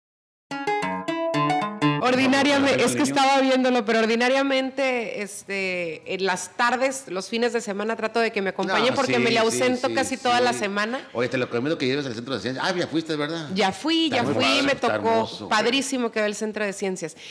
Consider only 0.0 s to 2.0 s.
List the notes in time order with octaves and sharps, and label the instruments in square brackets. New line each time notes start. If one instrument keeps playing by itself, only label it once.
[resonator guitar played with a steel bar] C#4
G#4
F#2
E4
D3
F#5
G#3
D3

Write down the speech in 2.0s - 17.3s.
Ordinariamente, es que estaba viéndolo, pero ordinariamente, este, en las tardes, los fines de semana trato de que me acompañe No, porque sí, me le ausento sí, casi sí. toda la semana. Oye, te lo recomiendo que lleves al centro de ciencia. Ah, ya fuiste, ¿verdad? Ya fui, Está ya fui, padre, me tocó. hermoso. Padrísimo quedó el Centro de Ciencias.